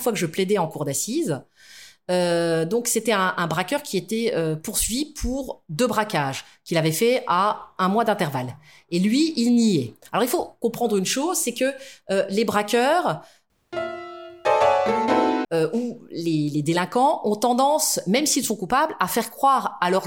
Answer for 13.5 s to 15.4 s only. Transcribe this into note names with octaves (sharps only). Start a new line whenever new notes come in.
F4 E5
A4 C5 D5 D#5 G#5
C#5 D5 E5 F#5 G#5 A5
A3 A#3 A4
C4 D#4 E4 F#4 A4 B4